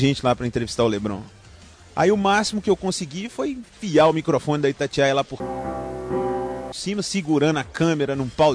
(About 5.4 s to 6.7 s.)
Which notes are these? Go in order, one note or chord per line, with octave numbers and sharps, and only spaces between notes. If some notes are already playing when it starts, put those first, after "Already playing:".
Already playing: C2 B2 G3 C4
C2
B2 G3 C4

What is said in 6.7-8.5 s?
cima, segurando a câmera num pau